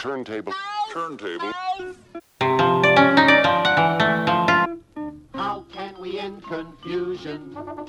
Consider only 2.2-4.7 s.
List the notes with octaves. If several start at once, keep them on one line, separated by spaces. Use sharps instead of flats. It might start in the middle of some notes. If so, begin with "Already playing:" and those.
C3
F3
D5
C#4
D#4
D5
F3
F#5
E3
A3
F3
F4